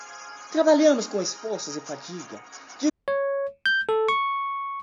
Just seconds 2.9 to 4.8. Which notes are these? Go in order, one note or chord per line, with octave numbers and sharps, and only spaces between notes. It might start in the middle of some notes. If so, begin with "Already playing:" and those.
C#5
G6
A4
C#6